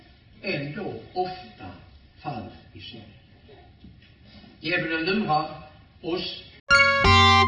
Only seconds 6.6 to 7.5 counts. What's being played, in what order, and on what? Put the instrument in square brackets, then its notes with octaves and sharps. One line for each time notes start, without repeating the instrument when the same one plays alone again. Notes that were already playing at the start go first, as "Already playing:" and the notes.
[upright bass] F#1 [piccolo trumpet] C#5 [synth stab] F6 C#7
[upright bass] F#2 A#3 [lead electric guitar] G4 [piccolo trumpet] C6